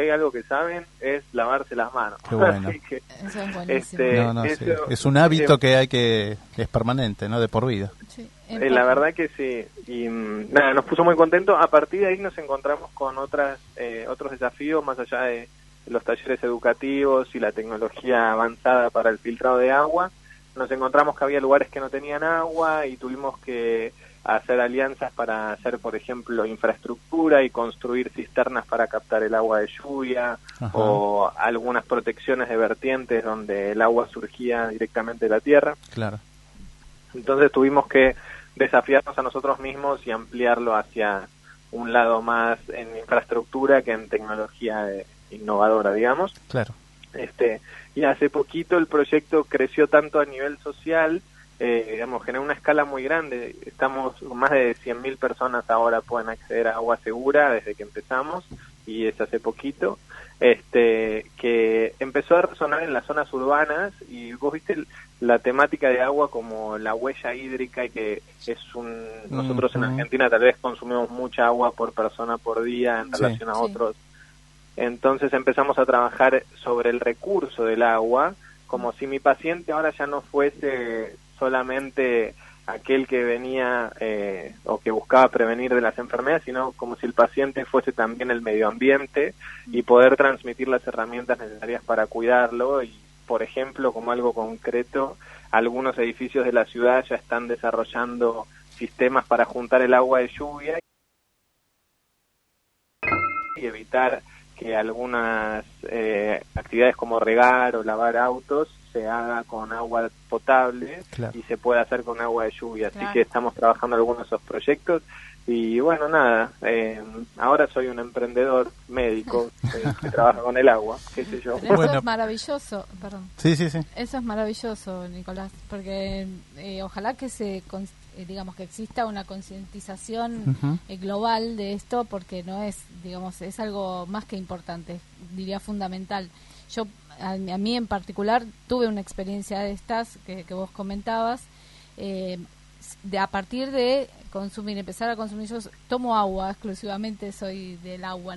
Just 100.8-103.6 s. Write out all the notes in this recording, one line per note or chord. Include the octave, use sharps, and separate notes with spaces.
E6 C7 D#7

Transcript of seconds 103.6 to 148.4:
y evitar que algunas eh, actividades como regar o lavar autos se haga con agua potable y se pueda hacer con agua de lluvia. Así que estamos trabajando algunos de esos proyectos y bueno, nada, eh, ahora soy un emprendedor médico eh, que trabaja con el agua, qué sé yo. Eso es maravilloso, perdón. Sí, sí, sí. Eso es maravilloso, Nicolás, porque eh, ojalá que se digamos, que exista una concientización global de esto, porque no es, digamos, es algo más que importante, diría fundamental. Yo, a, mí en particular, tuve una experiencia de estas que, vos comentabas, eh, de a partir de consumir, empezar a consumir, yo tomo agua exclusivamente, soy del agua